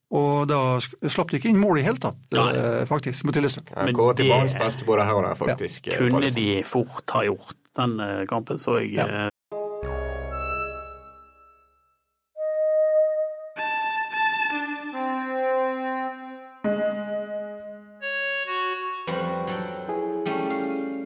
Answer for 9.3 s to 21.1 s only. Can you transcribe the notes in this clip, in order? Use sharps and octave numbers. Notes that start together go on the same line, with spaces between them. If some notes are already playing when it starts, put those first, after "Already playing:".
G#3
C2 C#5
E6
D#5
A5
A5
D4
C4
G#3
C#5
F#4
F2 G3 F#4 B4 C5
F#3 A4 G5
E4 G#4
G3 A3 C#4
F5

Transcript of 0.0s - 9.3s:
og da slapp de ikke inn mål i hele tatt, Nei. faktisk, mot Lillestrøm. Han går til barns banens beste både her og der, faktisk. Kunne Pallesen. de fort ha gjort den eh, kampen, så jeg ja.